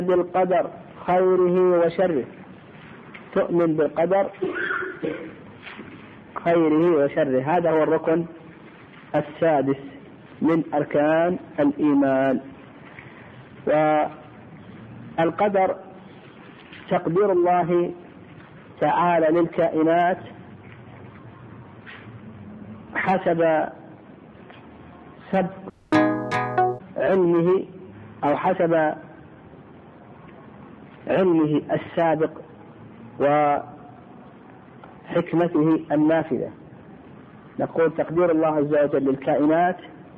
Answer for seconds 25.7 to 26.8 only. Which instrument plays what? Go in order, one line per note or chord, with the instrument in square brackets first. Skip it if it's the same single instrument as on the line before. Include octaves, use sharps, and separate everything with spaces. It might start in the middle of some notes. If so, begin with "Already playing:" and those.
[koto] B2 G#3 B3 [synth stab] D#4
[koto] B2 G#3 B3
[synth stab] F#4